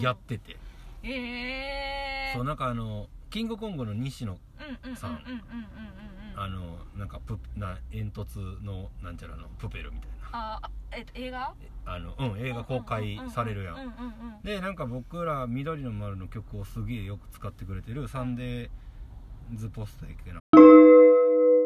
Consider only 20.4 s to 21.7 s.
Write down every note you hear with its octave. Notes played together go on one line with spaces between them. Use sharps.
D#4 B4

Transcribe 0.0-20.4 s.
やってて、へえそうなんかあのキングコングの西野さん。あのなんかプな煙突のなんちゃらのプペルみたいな。ああえ映画？あのうん映画公開されるやん。でなんか僕ら緑の丸の曲をすげえよく使ってくれてるサンデーズポストやっけな。